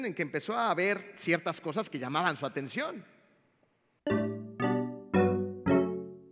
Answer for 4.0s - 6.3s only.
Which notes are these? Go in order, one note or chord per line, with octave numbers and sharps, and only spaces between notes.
A2 G3 D4
B2 G3 D4
G2 F#3 B3
F#2 C#3 F#3 A3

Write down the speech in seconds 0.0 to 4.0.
el que empezó a ver ciertas cosas que llamaban su atención.